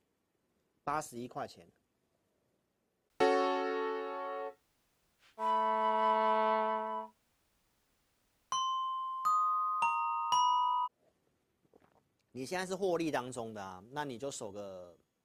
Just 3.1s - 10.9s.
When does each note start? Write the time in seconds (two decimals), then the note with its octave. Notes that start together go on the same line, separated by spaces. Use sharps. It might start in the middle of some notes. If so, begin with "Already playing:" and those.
3.20 C#4 F#4 A4
5.40 A3 B5
8.52 C6
9.25 D#6
9.82 A#5
10.32 B5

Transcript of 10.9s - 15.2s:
你现在是获利当中的啊，那你就守个